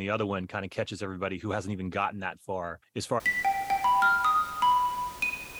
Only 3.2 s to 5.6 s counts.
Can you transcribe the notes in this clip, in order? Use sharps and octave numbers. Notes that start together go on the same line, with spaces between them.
B6
G5
G5
B5
F6
D#6
B5
D#7